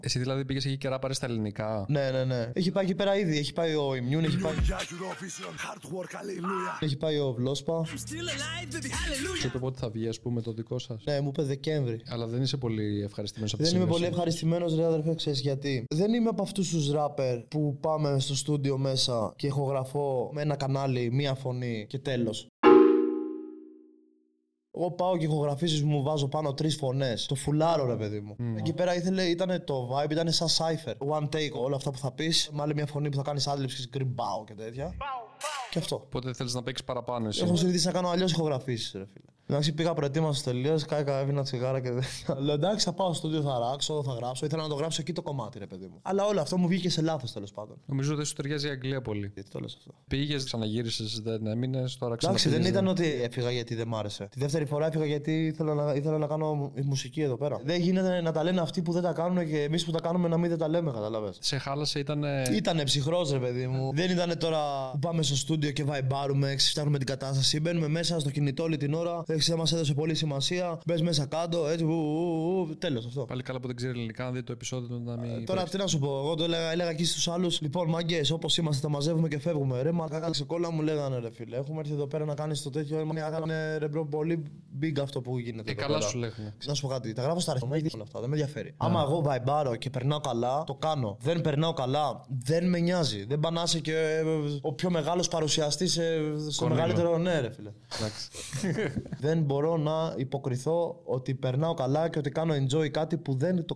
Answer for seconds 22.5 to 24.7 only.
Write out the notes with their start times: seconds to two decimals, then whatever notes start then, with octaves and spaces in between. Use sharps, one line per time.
22.63 B3 D#4 F#4 G4 A#4 G#5